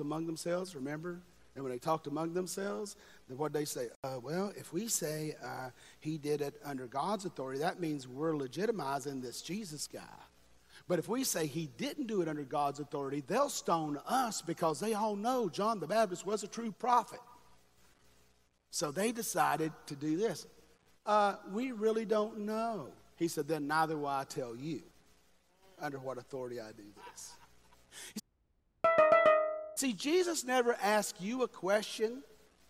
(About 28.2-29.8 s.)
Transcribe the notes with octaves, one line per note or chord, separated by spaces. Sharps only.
E5
D#5
E5
D#5